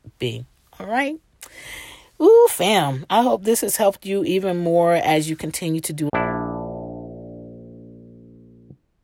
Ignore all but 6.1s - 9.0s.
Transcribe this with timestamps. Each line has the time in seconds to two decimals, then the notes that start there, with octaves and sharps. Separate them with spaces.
6.13 A#1 D4 E4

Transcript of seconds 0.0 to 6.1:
be. All right? Ooh, fam, I hope this has helped you even more as you continue to do